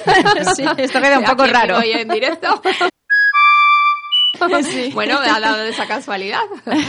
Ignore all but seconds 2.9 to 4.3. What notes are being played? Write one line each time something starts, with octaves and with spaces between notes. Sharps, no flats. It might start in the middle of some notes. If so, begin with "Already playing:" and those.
G#6
D6
F#7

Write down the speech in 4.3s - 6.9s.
Sí. Bueno, me ha dado esa casualidad.